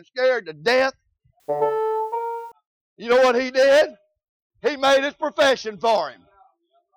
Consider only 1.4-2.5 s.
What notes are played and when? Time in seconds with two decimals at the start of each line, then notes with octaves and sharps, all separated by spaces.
1.49 D3
1.61 A4
2.12 A#4